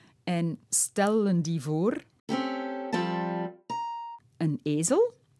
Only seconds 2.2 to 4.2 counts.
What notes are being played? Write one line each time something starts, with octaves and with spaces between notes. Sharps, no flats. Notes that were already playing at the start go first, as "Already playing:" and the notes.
C4 C#4 G4 A4
F3 G3 C4 A4 A5
A#5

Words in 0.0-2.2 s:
en stellen die voor